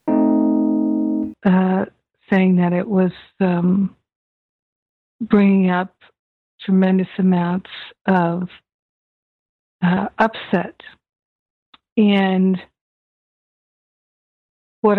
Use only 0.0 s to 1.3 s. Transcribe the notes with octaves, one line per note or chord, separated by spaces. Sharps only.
A3 C4 D#4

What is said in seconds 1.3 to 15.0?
uh, saying that it was um, bringing up tremendous amounts of uh, upset. And what